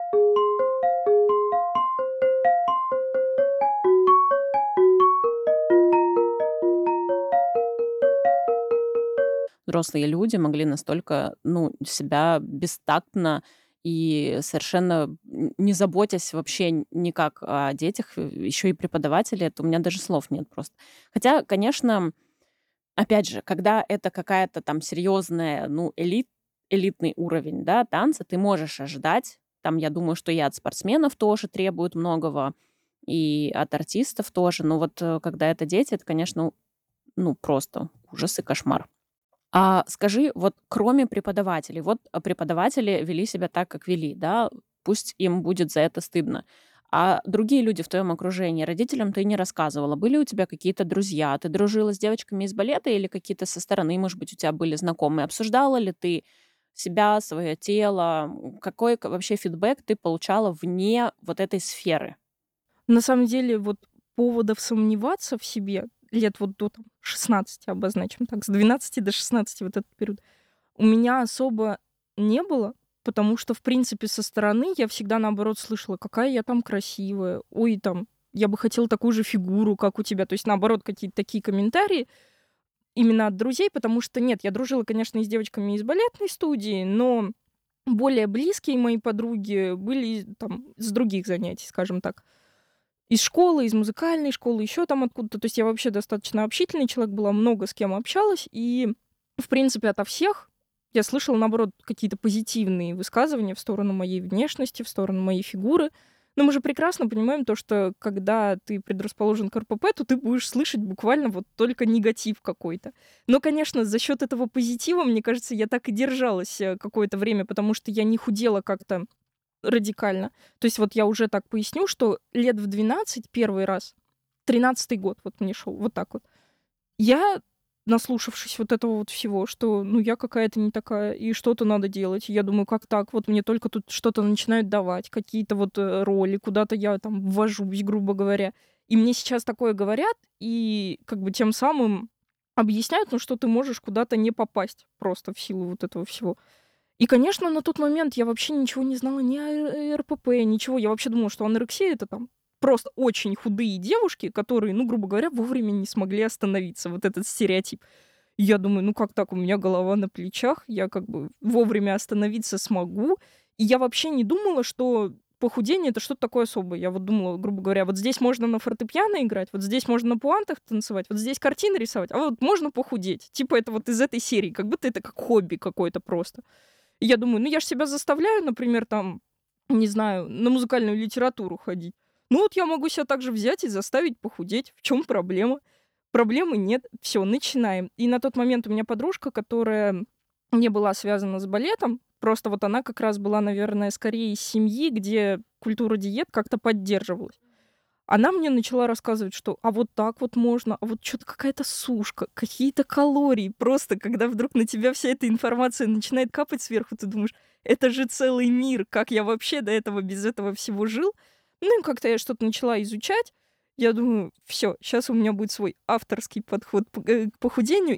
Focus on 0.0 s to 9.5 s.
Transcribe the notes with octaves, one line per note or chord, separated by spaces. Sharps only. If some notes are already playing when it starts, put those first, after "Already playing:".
Already playing: F5
G#4
C6
C5
F5
G#4
C6
F5
C6
C5
C5
F5
C6
C5
C5
C#5
G#5
F#4
C#6
C#5
G#5
F#4
C#6
A#4
D#5
F4
A#5
A#4
D#5
F4
A#5
C#5
F5
A#4
A#4
C#5
F5
A#4
A#4
A#4
C#5